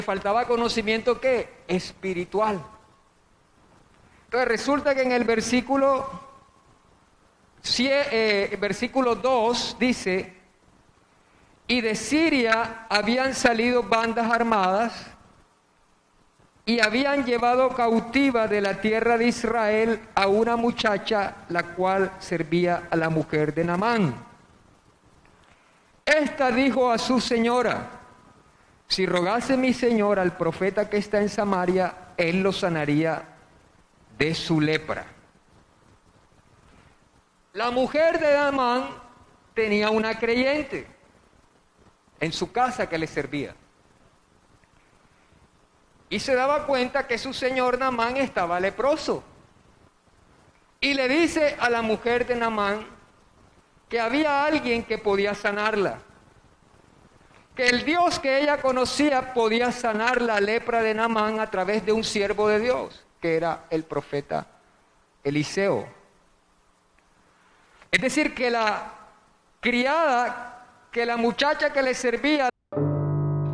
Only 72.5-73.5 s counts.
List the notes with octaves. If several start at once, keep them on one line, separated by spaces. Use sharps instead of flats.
G1 D5